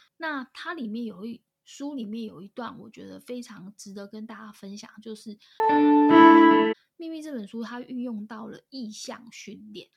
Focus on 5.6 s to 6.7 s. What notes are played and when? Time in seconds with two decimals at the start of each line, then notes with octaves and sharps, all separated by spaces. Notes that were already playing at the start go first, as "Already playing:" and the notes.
Already playing: A4
5.69 D4
6.10 A3 E4
6.51 A3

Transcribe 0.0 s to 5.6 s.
那它里面有一书里面有一段，我觉得非常值得跟大家分享，就是。